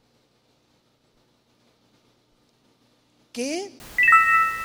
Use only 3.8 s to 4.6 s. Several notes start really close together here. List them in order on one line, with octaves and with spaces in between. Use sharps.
B6 E7 A#6 E6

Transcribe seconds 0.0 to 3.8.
Qué